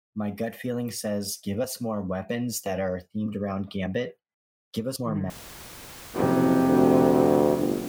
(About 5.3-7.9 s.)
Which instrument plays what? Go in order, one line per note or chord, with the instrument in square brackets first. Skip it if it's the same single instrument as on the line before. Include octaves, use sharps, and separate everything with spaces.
[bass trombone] F#1 [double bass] F2 C3
[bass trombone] D2
G1